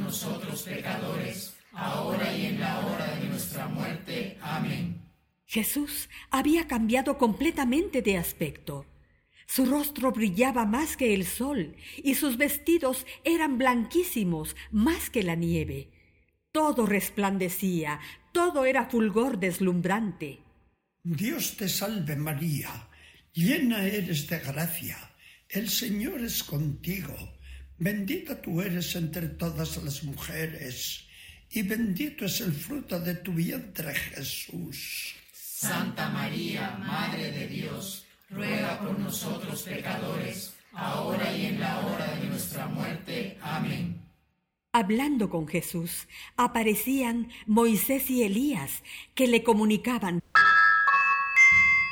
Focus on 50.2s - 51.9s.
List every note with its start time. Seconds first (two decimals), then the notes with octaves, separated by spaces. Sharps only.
50.35 E6 G#6 A6
50.87 C#6
51.36 C7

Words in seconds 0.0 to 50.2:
nosotros pecadores, ahora y en la hora de nuestra muerte. Amén. Jesús había cambiado completamente de aspecto. Su rostro brillaba más que el sol y sus vestidos eran blanquísimos más que la nieve. Todo resplandecía, todo era fulgor deslumbrante. Dios te salve María, llena eres de gracia, el Señor es contigo, bendita tú eres entre todas las mujeres, y bendito es el fruto de tu vientre Jesús. Santa María, Madre de Dios, ruega por nosotros pecadores, ahora y en la hora de nuestra muerte. Amén. Hablando con Jesús, aparecían Moisés y Elías, que le comunicaban